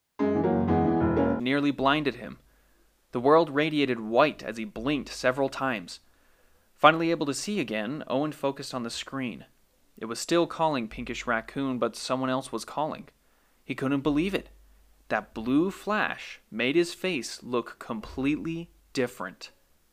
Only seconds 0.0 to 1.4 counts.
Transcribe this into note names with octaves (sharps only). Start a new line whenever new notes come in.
F#2 G#3
E3
F#3 A#3
F#1
E2 G#3 B3
E3
E1
A#3 C#4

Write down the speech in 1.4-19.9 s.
nearly blinded him. The world radiated white as he blinked several times. Finally able to see again, Owen focused on the screen. It was still calling Pinkish Raccoon, but someone else was calling. He couldn't believe it. That blue flash made his face look completely different.